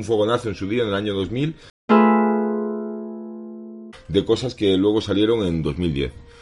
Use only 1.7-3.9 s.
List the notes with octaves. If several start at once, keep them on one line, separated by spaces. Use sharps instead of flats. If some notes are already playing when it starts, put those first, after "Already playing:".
A3 F4 G#4 B4 E5